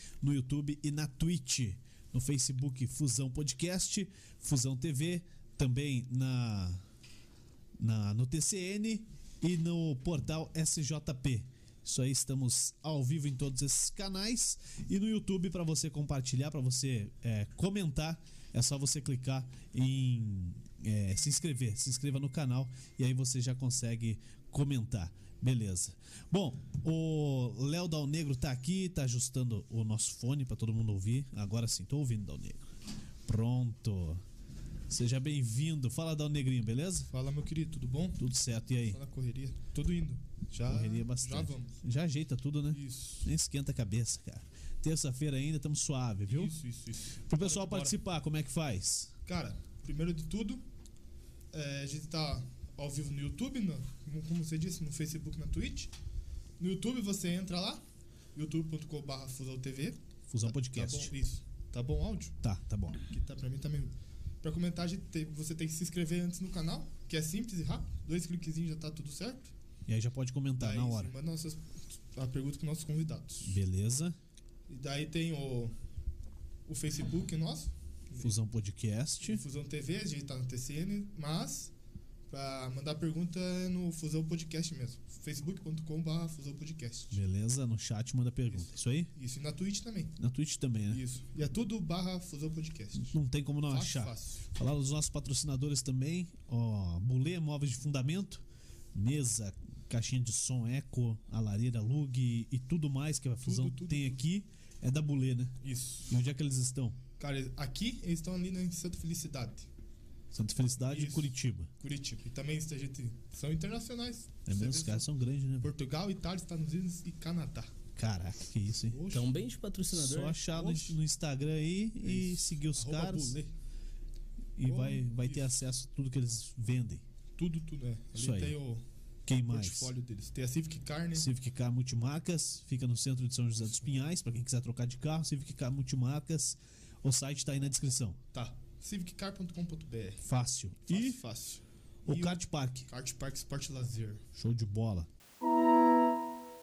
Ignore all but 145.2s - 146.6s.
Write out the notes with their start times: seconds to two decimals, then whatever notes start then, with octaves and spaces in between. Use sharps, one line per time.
145.43 B3 E4 A#5